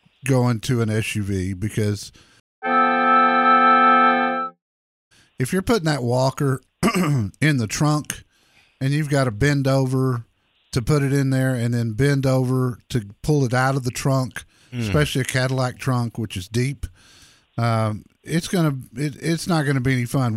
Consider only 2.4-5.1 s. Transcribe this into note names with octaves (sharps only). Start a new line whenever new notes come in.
F3 B3 A4 G5 E6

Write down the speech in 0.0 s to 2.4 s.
going to an SUV because